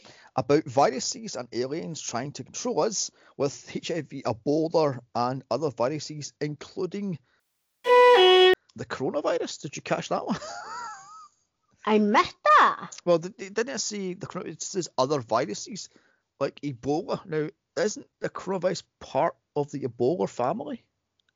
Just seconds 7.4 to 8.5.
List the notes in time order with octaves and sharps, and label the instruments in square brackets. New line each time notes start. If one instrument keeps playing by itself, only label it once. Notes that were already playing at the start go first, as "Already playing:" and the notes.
[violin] B4
F#4